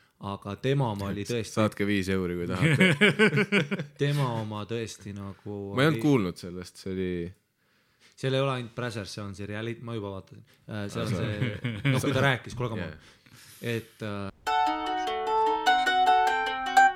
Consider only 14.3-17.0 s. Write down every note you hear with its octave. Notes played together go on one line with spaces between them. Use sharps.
A4 F#5
D#4
F#4
A3
A4
D#4
C4 F#5
F#4 F#5
A4 F#5
C4 G5
C4
F#4
G5